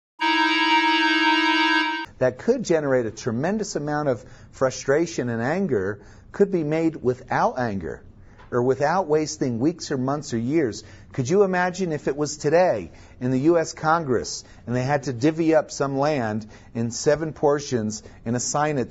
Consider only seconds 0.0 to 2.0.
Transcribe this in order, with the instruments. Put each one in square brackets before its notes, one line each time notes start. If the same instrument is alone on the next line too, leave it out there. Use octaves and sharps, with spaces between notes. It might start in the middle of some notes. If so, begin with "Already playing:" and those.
[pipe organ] D#4 E4 A#5